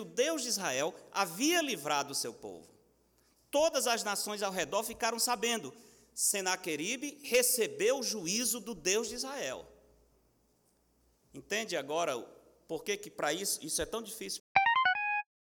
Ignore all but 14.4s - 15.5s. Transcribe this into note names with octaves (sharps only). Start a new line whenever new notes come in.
G5
A#5
C6
F#5
G#5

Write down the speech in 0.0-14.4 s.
Deus de Israel havia livrado o seu povo. Todas as nações ao redor ficaram sabendo, Senaqueribe recebeu o juízo do Deus de Israel. Entende agora por que, que para isso, isso é tão difícil